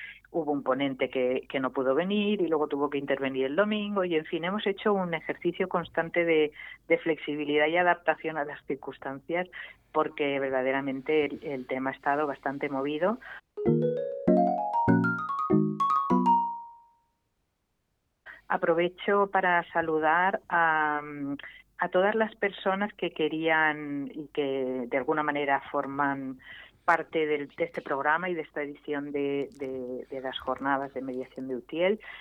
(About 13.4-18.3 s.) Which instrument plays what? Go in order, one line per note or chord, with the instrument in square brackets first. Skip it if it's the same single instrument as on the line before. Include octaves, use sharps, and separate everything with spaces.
[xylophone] G#4
[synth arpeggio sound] D#3 A#3 F4 [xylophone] A#4
[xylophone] B4
C#5
C#5
[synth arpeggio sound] F#3 A#3 C#4 F4 [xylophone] D#5
[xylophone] F5
F#5
G#5
A#5
[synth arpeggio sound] A#2 F3 A#3 C#4 F#4 [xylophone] F#6
[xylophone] F6
D#6
C#6
D#6
[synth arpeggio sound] D#3 G#3 D#4 F#4
[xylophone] C#6
D#6
C#6
[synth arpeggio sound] F#3 B3 F4 [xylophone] B5
[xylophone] A#5